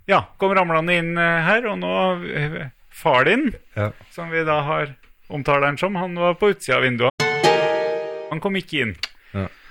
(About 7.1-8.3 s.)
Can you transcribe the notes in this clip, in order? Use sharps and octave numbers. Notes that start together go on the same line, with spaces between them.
A4 F#5 C6
G4 A#4 D#5 G#5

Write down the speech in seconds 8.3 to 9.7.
Han kom ikke inn. Ja.